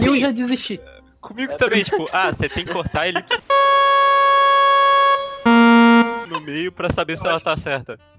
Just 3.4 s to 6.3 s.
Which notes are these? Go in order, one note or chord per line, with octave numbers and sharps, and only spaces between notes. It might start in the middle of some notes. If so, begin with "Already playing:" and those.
C#5
A#3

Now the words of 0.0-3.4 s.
eu Sim. já desisti. Comigo É, também, tipo, ah, você tem que cortar a elipse